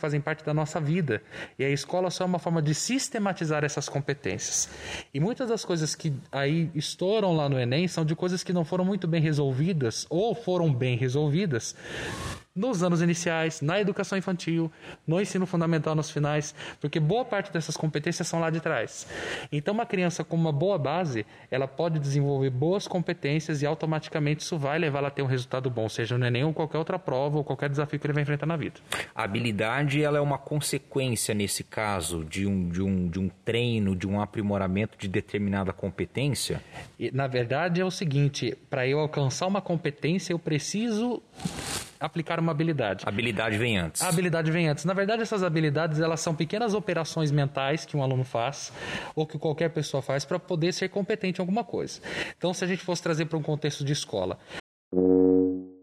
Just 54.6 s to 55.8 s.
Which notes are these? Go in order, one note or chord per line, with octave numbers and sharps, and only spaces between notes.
F#2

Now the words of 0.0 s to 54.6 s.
fazem parte da nossa vida. E a escola só é uma forma de sistematizar essas competências. E muitas das coisas que aí estouram lá no Enem são de coisas que não foram muito bem resolvidas ou foram bem resolvidas nos anos iniciais, na educação infantil, no ensino fundamental nos finais, porque boa parte dessas competências são lá de trás. Então, uma criança com uma boa base, ela pode desenvolver boas competências e automaticamente isso vai levar ela a ter um resultado bom, seja no Enem ou qualquer outra prova ou qualquer desafio que ele vai enfrentar na vida. A habilidade ela é uma consequência, nesse caso, de um, de um, de um treino, de um aprimoramento de determinada competência? E, na verdade, é o seguinte: para eu alcançar uma competência, eu preciso aplicar uma habilidade. Habilidade vem antes. A habilidade vem antes. Na verdade, essas habilidades elas são pequenas operações mentais que um aluno faz ou que qualquer pessoa faz para poder ser competente em alguma coisa. Então, se a gente fosse trazer para um contexto de escola,